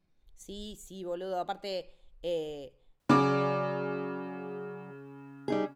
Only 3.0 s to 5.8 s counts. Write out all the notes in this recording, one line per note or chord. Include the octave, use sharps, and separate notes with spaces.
C#3 F#3 G#4 D5 D6
G3 D#4 G#4